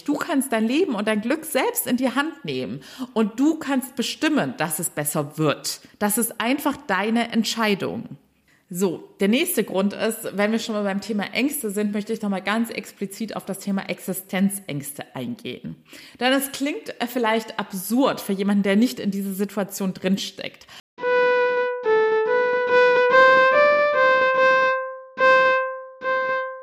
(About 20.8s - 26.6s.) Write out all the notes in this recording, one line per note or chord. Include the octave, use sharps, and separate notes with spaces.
B4
A4
B4
B4
C5
D5
C5
C5
C5
C5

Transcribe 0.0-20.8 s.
Du kannst dein Leben und dein Glück selbst in die Hand nehmen und du kannst bestimmen, dass es besser wird. Das ist einfach deine Entscheidung. So, der nächste Grund ist, wenn wir schon mal beim Thema Ängste sind, möchte ich nochmal ganz explizit auf das Thema Existenzängste eingehen. Denn es klingt vielleicht absurd für jemanden, der nicht in dieser Situation drinsteckt.